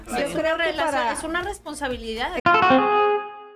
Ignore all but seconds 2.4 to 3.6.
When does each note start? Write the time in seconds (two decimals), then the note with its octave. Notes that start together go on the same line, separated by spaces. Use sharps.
2.46 F4
2.54 A4
2.62 F#4
2.70 C4
2.78 G#4